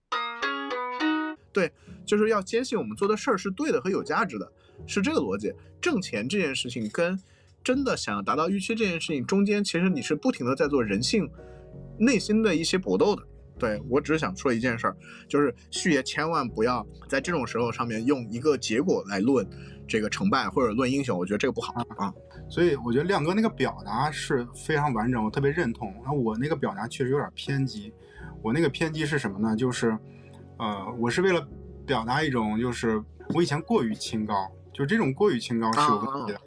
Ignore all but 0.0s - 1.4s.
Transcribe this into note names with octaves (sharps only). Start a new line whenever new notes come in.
A#3 D#6
C#4 G#4
B3
D#4 F#4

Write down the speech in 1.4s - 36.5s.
对，就是要坚信我们做的事儿是对的和有价值的，是这个逻辑。挣钱这件事情跟真的想要达到预期这件事情中间，其实你是不停的在做人性内心的一些搏斗的。对我只是想说一件事儿，就是旭爷千万不要在这种时候上面用一个结果来论这个成败或者论英雄，我觉得这个不好啊。所以我觉得亮哥那个表达是非常完整，我特别认同。那我那个表达确实有点偏激，我那个偏激是什么呢？就是，呃，我是为了表达一种，就是我以前过于清高，就这种过于清高是有问题的。